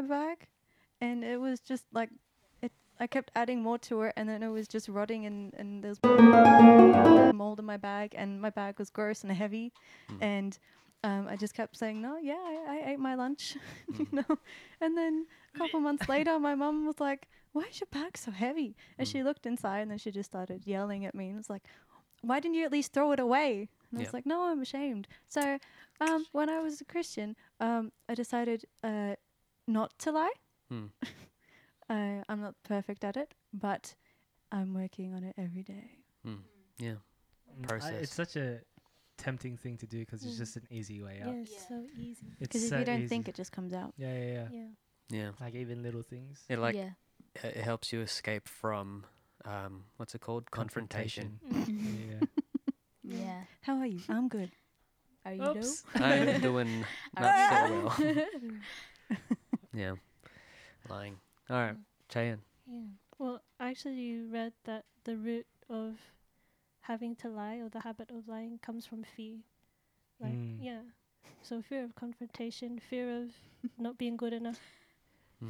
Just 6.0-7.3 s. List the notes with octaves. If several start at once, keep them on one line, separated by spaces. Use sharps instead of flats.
B3
A#3
F5
G#5
A#3
F#4
G2
E4
C4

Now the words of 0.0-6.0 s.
bag. And it was just like, it. I kept adding more to it, and then it was just rotting, and, and there's